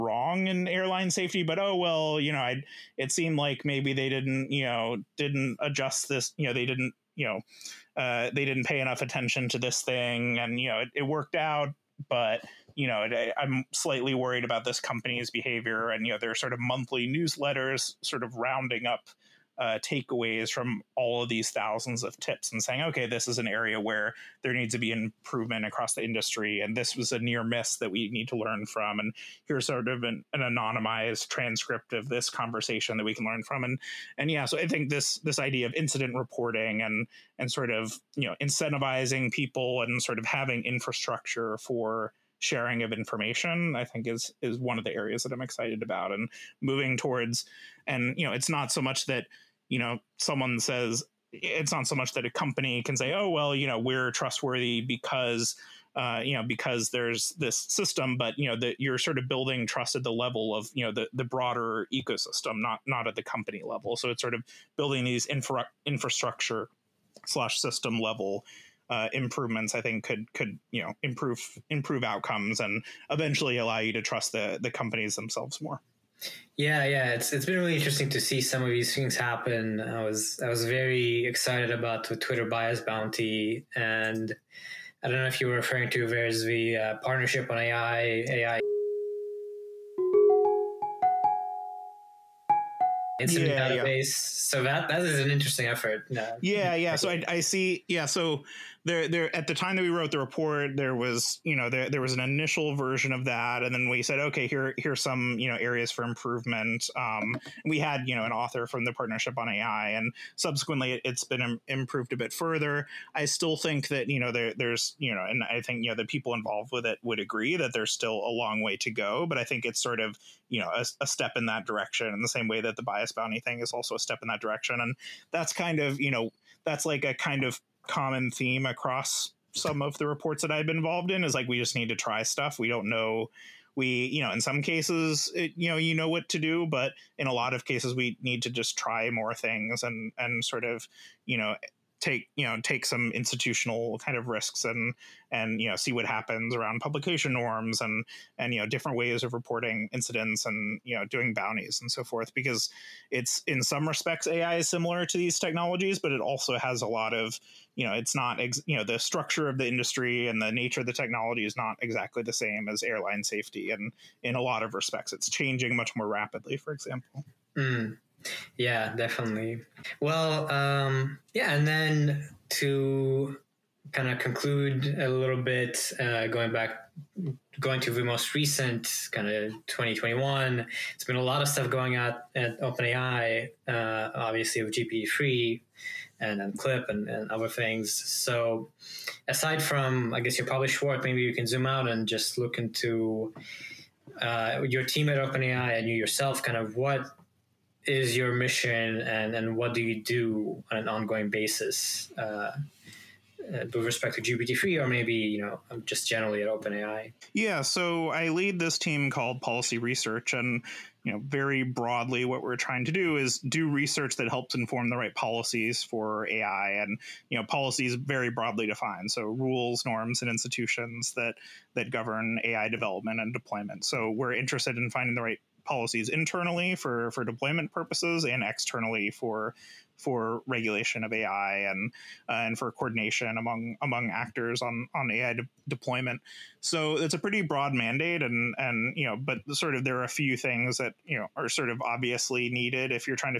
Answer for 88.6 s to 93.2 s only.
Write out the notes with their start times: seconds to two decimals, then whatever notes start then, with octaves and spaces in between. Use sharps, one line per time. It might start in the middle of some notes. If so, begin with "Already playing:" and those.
Already playing: G#4
89.98 F#4
90.13 G#4
90.30 F#5
90.45 G#5
90.82 G#5
91.02 F#5
91.24 G#5
92.50 G#5
92.81 F#5